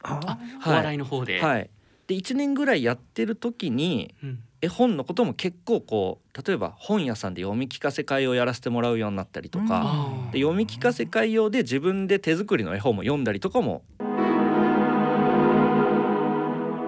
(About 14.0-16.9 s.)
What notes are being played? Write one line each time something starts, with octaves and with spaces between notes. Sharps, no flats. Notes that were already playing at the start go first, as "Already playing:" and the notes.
Already playing: D#3 G#3 B3
E4 F#4
F4
F4
E3 G#3 B3